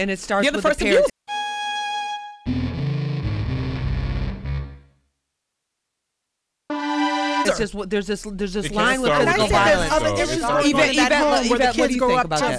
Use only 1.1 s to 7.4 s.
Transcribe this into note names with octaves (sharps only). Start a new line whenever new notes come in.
G#5
E1 B3 C4
C#3 E3
A#1 G#2 D#3
D#1 C3
G1 C2
C#2
D4 G5 B5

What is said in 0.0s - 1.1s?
and it starts They're the with first the parents.